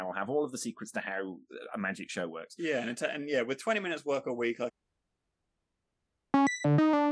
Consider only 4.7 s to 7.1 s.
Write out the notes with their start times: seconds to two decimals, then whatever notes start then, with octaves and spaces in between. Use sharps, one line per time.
6.34 C#4
6.47 B6
6.64 D3
6.78 D#4
6.93 D4